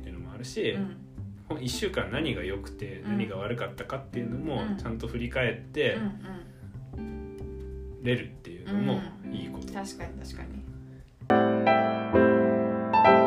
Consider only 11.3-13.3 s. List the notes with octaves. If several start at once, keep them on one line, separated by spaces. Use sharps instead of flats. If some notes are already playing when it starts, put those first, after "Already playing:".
Already playing: A2 G3 C4 D5 F#5
E5 G5
A2 G3 C4
A5
A2 G3 C4 E5 G5